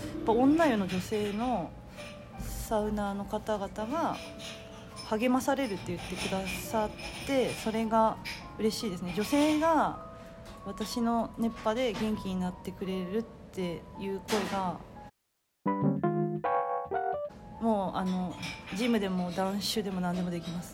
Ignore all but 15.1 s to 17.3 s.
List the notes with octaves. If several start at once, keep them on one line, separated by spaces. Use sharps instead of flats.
G3 D4 B4 B5
D3 F#3 G3 A#3 C4 C#4
D#3 G#3 F4
B4 C#5 F5 G5 G#5 C#6
G4 A#4 F5 F#5
D5